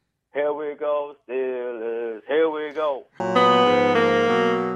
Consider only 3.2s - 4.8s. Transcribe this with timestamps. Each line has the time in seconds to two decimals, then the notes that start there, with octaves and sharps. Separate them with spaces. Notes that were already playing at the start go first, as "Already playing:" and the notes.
Already playing: A#2 F#3
3.35 B3
3.65 G#2 F3
3.95 A#3
4.26 B2 F#3